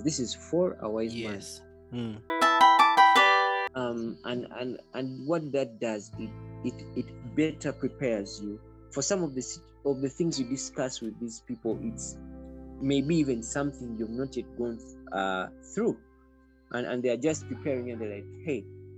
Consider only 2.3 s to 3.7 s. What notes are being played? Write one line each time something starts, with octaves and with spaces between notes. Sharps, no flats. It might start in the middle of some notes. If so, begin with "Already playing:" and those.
Already playing: E4 B4
E5 A5
G5 B5
A5 D6
G5 B5
G4 B4 D5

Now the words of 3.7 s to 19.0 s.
um, and and and what that does it it it better prepares you for some of the of the things you discuss with these people it's maybe even something you've not yet gone uh, through. And, and they're just preparing and they're like hey